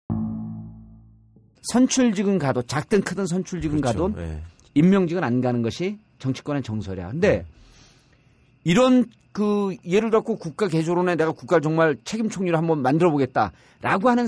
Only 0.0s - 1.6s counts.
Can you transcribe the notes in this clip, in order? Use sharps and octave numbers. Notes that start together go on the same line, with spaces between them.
A1